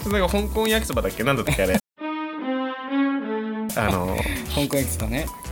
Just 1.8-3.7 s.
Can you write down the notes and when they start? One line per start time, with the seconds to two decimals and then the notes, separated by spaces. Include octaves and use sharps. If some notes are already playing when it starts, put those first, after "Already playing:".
2.01 D#4
2.42 C4
2.90 C#4
3.23 A3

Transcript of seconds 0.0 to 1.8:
なんか香港焼きそばだっけ？なんだったっけあれ？